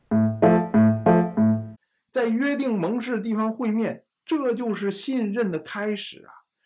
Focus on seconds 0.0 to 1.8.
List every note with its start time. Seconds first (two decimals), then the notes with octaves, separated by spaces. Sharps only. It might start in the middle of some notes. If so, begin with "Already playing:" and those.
0.11 A2
0.42 F3 A3
0.74 A2
1.06 F3 A3
1.37 A2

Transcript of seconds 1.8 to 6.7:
在约定盟誓的地方会面，这就是信任的开始啊！